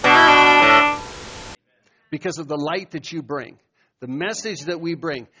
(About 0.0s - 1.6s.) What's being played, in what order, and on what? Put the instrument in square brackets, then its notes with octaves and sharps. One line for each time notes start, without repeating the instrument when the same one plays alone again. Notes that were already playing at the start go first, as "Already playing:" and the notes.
[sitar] B2 [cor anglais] D4
[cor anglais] E4
D4
[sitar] A2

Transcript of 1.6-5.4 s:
because of the light that you bring, the message that we bring.